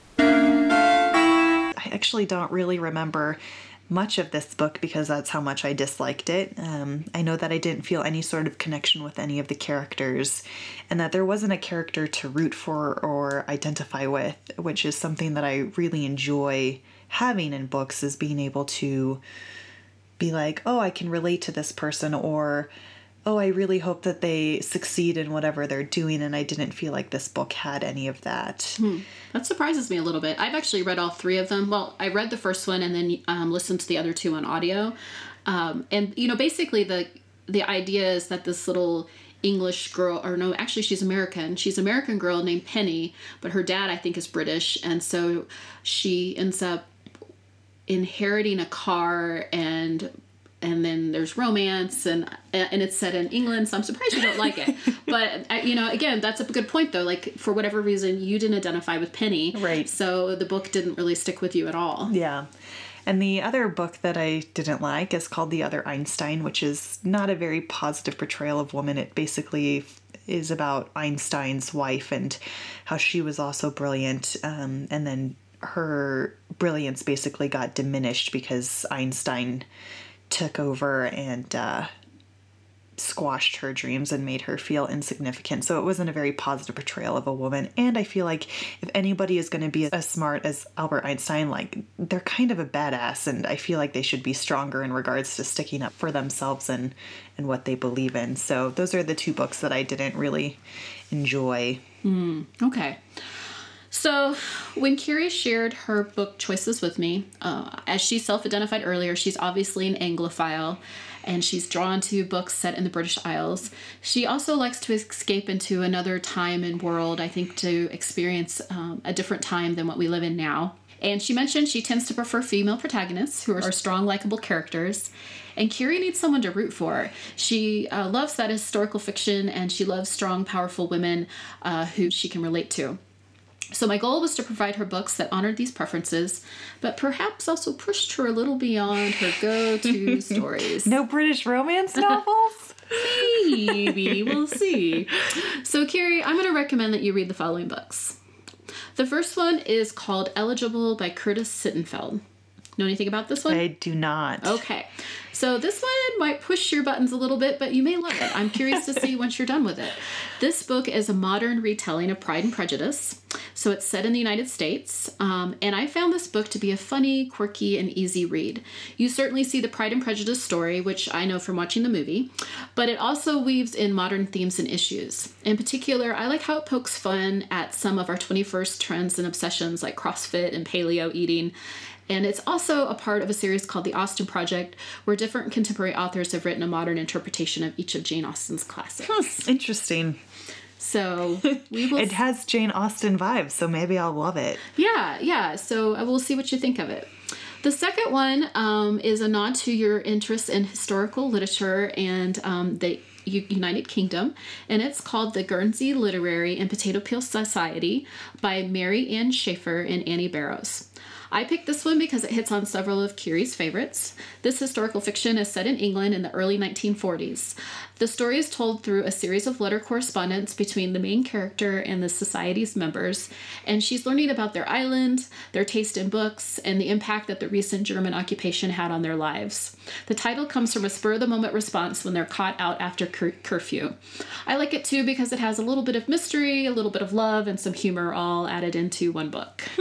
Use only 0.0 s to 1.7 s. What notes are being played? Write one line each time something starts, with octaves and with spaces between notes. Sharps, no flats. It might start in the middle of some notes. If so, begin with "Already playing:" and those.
A#3 C#4 D4 E5
A3 F4 F5
E4 G5 C#6 A#6